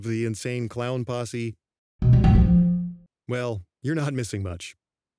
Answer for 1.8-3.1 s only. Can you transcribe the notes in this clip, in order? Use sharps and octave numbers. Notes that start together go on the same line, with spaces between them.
B2
G3
G2
F3